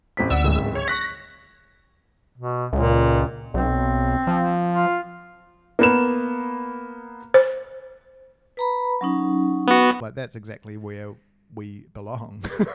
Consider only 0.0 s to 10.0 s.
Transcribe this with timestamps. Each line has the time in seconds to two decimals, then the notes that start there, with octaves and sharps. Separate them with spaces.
0.17 A1 C4 B6
0.30 D2 D5 F#5 E6
0.44 D1 G#1 C#2
0.75 C#5
0.88 C#6 F#6 A#6 B6
2.38 B2
2.73 C#2 A#2
3.54 B1 C4
4.27 F3
4.73 F4
5.79 A#3 B3 E7
7.34 C5
8.57 B4 A#5 B5
9.01 F#3 C#4 D#4
9.67 B3 F#4